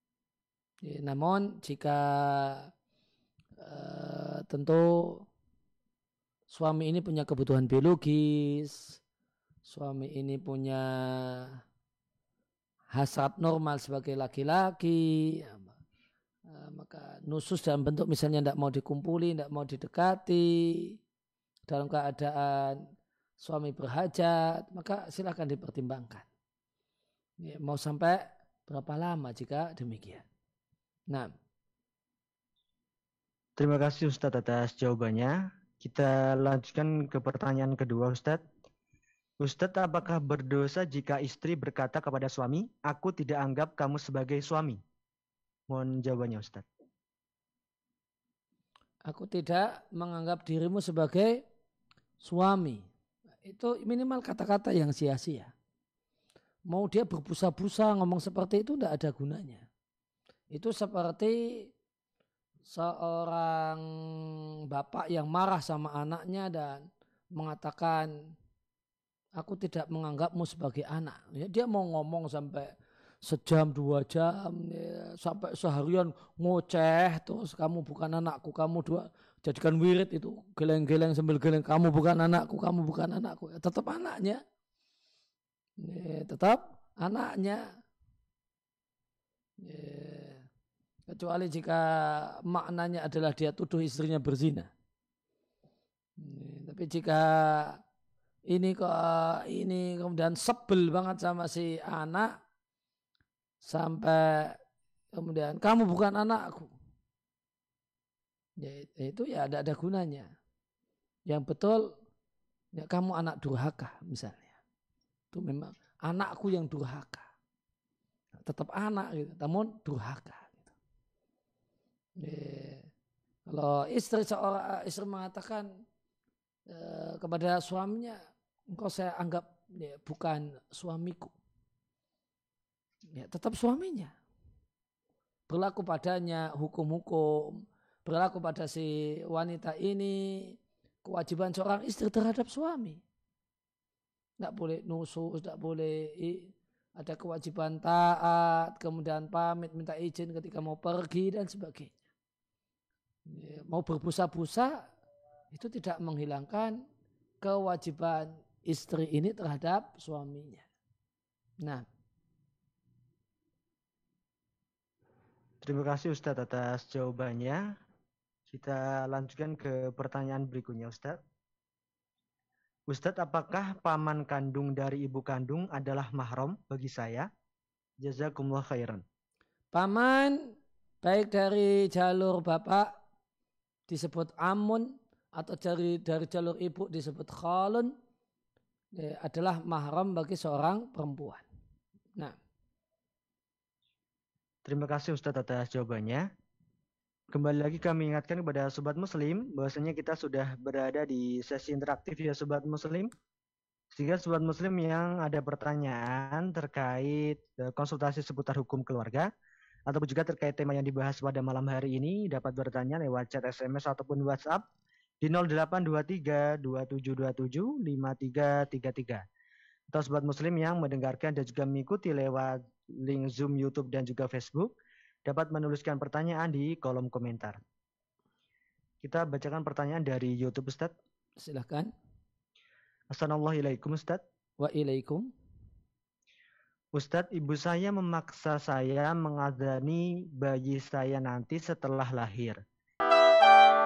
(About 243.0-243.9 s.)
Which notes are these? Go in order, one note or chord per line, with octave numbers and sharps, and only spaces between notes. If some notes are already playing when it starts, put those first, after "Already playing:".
Already playing: B3 E4 G4
E5
A3 D4 G4 G5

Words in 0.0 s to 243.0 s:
Ya, namun jika e, tentu suami ini punya kebutuhan biologis, suami ini punya hasrat normal sebagai laki-laki, ya, eh, maka nusus dalam bentuk misalnya tidak mau dikumpuli, tidak mau didekati, dalam keadaan suami berhajat, maka silahkan dipertimbangkan. Ya, mau sampai berapa lama jika demikian. Nah. Terima kasih Ustadz atas jawabannya. Kita lanjutkan ke pertanyaan kedua Ustadz. Ustadz, apakah berdosa jika istri berkata kepada suami, aku tidak anggap kamu sebagai suami? Mohon jawabannya Ustadz. Aku tidak menganggap dirimu sebagai suami. Itu minimal kata-kata yang sia-sia. Mau dia berbusa-busa ngomong seperti itu tidak ada gunanya. Itu seperti seorang bapak yang marah sama anaknya dan mengatakan aku tidak menganggapmu sebagai anak. Ya, dia mau ngomong sampai sejam dua jam ya, sampai seharian ngoceh terus kamu bukan anakku kamu dua jadikan wirid itu geleng-geleng sambil geleng kamu bukan anakku kamu bukan anakku ya, tetap anaknya ya, tetap anaknya ya, Kecuali jika maknanya adalah dia tuduh istrinya berzina. Tapi jika ini kok ini kemudian sebel banget sama si anak sampai kemudian kamu bukan anakku. Ya, itu ya ada ada gunanya. Yang betul ya kamu anak durhaka misalnya. Itu memang anakku yang durhaka. Tetap anak gitu, namun durhaka. Yeah. Kalau istri seorang istri mengatakan uh, kepada suaminya, engkau saya anggap ya, bukan suamiku. Ya, tetap suaminya. Berlaku padanya hukum-hukum, berlaku pada si wanita ini kewajiban seorang istri terhadap suami. Tidak boleh nusus, tidak boleh ada kewajiban taat, kemudian pamit, minta izin ketika mau pergi dan sebagainya. Ya, mau berbusa-busa itu tidak menghilangkan kewajiban istri ini terhadap suaminya. Nah, Terima kasih Ustadz atas jawabannya. Kita lanjutkan ke pertanyaan berikutnya Ustadz. Ustadz, apakah paman kandung dari ibu kandung adalah mahram bagi saya? Jazakumullah khairan. Paman baik dari jalur bapak disebut amun atau dari dari jalur ibu disebut khalun ya, adalah mahram bagi seorang perempuan. Nah, Terima kasih Ustadz atas jawabannya. Kembali lagi kami ingatkan kepada Sobat Muslim bahwasanya kita sudah berada di sesi interaktif ya Sobat Muslim. Sehingga Sobat Muslim yang ada pertanyaan terkait eh, konsultasi seputar hukum keluarga ataupun juga terkait tema yang dibahas pada malam hari ini dapat bertanya lewat chat SMS ataupun WhatsApp di 0823 2727 5333. Atau sobat muslim yang mendengarkan dan juga mengikuti lewat link Zoom, YouTube dan juga Facebook dapat menuliskan pertanyaan di kolom komentar. Kita bacakan pertanyaan dari YouTube Ustaz. Silahkan. Assalamualaikum Ustaz. Waalaikum. Ustadz, ibu saya memaksa saya mengadani bayi saya nanti setelah lahir.